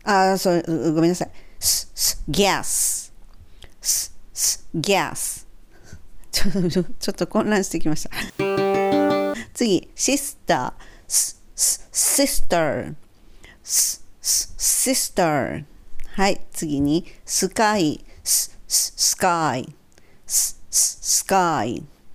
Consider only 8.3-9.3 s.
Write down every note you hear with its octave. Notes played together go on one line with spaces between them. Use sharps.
G3
G3
A4
D4
D4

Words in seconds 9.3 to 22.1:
次、シスター、シスター、シスター。はい、次に、スカイ、ススカイ、ス sky